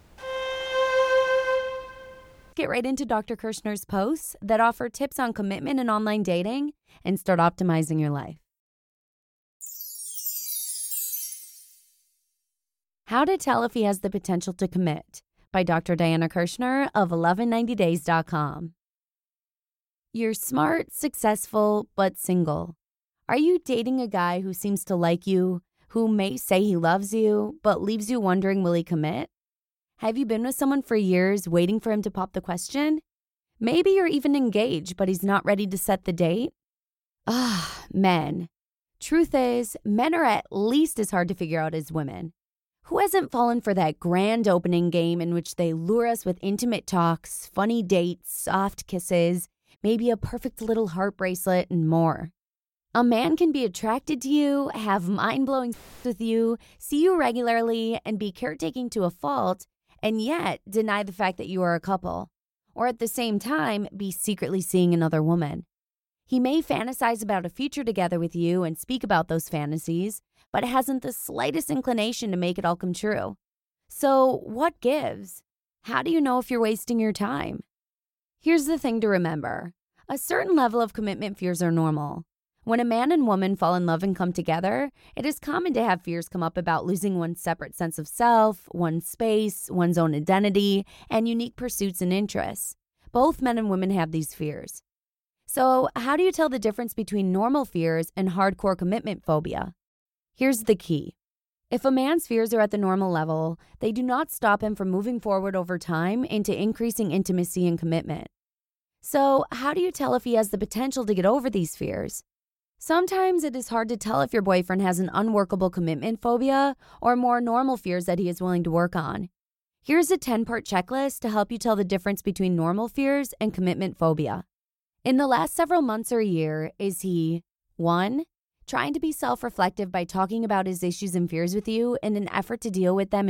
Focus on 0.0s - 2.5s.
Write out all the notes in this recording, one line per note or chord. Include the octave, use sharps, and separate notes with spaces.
C5